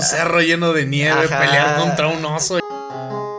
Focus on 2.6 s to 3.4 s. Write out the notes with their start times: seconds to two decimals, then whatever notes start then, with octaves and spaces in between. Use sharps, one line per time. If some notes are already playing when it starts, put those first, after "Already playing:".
Already playing: G#4
2.70 C#4
2.90 C3
3.10 G#3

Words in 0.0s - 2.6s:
cerro lleno de nieve, Ajá. pelear contra un oso